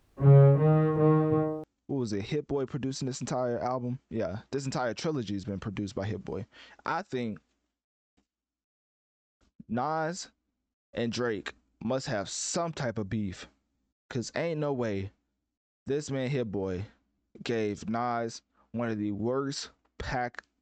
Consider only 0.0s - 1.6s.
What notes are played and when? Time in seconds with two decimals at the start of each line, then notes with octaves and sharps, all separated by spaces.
0.19 C#3
0.58 D#3
0.98 D#3